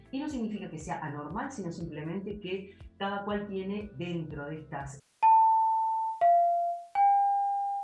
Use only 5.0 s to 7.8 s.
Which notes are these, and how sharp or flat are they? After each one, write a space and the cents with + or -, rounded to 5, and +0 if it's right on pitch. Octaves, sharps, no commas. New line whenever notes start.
A5 +20
F5 -20
G5 +40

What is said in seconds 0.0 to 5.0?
Y no significa que sea anormal, sino simplemente que cada cual tiene dentro de estas